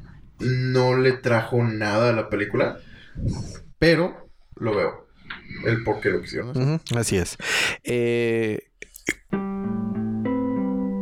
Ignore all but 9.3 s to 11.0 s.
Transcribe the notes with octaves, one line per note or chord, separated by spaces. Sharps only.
G3 G4
A2
A2
C4 B4
G3